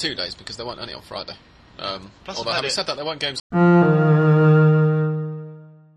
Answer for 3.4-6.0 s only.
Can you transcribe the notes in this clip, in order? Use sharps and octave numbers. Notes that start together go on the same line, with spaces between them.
F3
D#3